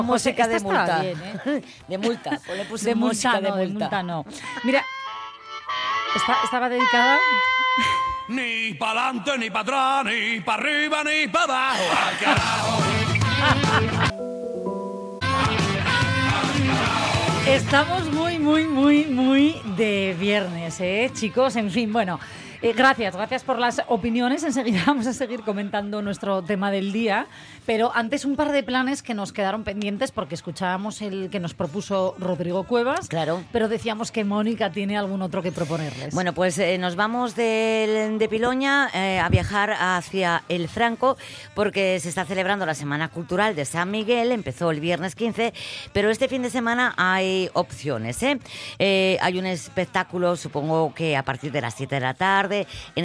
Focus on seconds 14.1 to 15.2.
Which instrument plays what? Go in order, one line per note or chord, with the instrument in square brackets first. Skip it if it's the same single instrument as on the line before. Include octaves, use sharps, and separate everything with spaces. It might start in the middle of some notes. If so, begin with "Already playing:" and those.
Already playing: [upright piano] G3 [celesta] E5
[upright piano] B3 [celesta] B4
[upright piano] A#3 [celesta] B4
[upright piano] F#3
[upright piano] G3 [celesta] B5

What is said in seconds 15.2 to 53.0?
Estamos muy, muy, muy, muy de viernes, ¿eh, chicos? En fin, bueno, eh, gracias, gracias por las opiniones. Enseguida vamos a seguir comentando nuestro tema del día. Pero antes un par de planes que nos quedaron pendientes porque escuchábamos el que nos propuso Rodrigo Cuevas. Claro. Pero decíamos que Mónica tiene algún otro que proponerles. Bueno, pues eh, nos vamos del- de, Piloña eh, a viajar hacia el Franco porque se está celebrando la Semana Cultural de San Miguel, empezó el viernes 15, pero este fin de semana hay opciones. ¿eh? Eh, hay un espectáculo, supongo que a partir de las 7 de la tarde, en